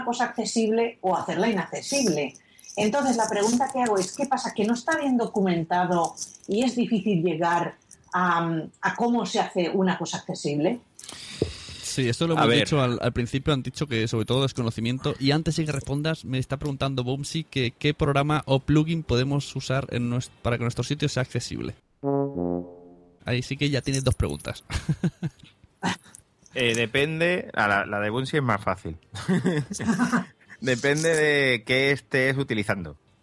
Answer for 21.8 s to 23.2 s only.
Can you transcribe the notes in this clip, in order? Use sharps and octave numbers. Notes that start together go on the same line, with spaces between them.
C#3
F2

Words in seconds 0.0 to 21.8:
cosa accesible o hacerla inaccesible. Entonces, la pregunta que hago es, ¿qué pasa? ¿Que no está bien documentado y es difícil llegar a cómo se hace una cosa accesible? Sí, esto lo hemos dicho al, al principio, han dicho que sobre todo desconocimiento. Y antes de que respondas, me está preguntando Bumsy que qué programa o plugin podemos usar en para que nuestro sitio sea accesible.